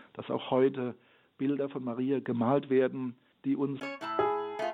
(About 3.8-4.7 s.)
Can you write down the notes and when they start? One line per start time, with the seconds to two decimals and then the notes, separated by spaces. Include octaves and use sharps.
3.81 C#4 C#5
4.01 A2 E4 A5
4.19 G#4
4.59 A3 F4